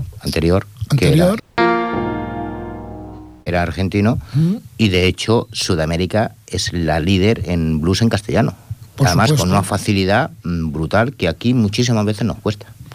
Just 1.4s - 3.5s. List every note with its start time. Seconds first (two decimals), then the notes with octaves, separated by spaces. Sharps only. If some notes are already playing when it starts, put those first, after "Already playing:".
1.58 F3 A#3 F4
1.93 B1 G#2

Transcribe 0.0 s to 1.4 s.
anterior, que era, Anterior.